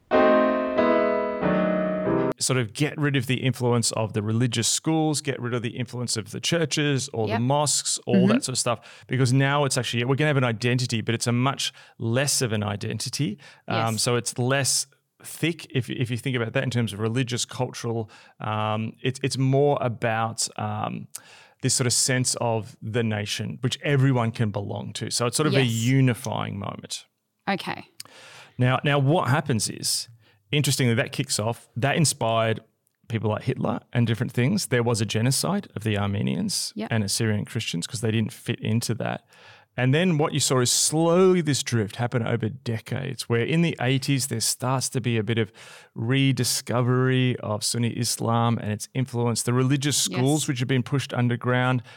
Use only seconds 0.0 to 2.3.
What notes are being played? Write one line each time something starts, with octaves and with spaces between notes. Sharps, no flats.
A3 C4 D#4 F#4
G#3 B3 E4
D#3 F#3 A3 D4
C3 E3 G#3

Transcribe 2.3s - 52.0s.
sort of get rid of the influence of the religious schools, get rid of the influence of the churches or Yep. the mosques, all that sort of stuff. Because now it's actually, we're going to have an identity, but it's a much less of an identity. Um, Yes. so it's less thick if, if you think about that in terms of religious, cultural. Um, it, it's more about. Um, this sort of sense of the nation, which everyone can belong to. So it's sort of a unifying moment. okay. Now, now what happens is, interestingly, that kicks off. That inspired people like Hitler and different things. There was a genocide of the Armenians Yeah. and Assyrian Christians because they didn't fit into that. And then what you saw is slowly this drift happen over decades, where in the 80s there starts to be a bit of rediscovery of Sunni Islam and its influence. The religious schools, Yes. which have been pushed underground